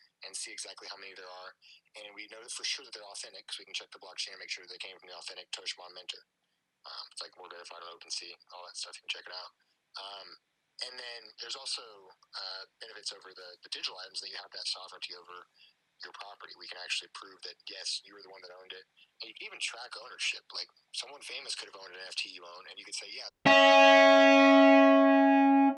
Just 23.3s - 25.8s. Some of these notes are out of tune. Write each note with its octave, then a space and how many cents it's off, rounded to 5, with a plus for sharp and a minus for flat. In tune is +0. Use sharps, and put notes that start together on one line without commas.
C#4 -10 E5 -25